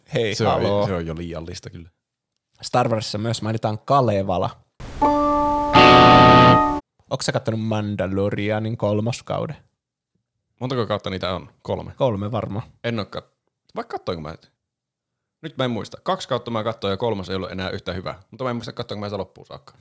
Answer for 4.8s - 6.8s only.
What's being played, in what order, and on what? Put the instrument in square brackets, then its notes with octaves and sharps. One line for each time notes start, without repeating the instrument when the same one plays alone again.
[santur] D4 D6
[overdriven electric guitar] F2 B2 [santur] D4 F#4 [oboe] D#5